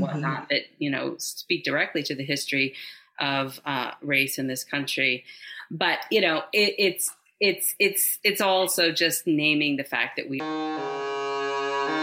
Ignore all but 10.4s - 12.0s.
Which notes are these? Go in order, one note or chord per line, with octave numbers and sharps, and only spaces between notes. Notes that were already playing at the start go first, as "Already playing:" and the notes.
Already playing: D#3
C#3
D#3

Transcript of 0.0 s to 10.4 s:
whatnot that, you know, speak directly to the history of uh, race in this country. But, you know, it, it's, it's it's it's also just naming the fact that we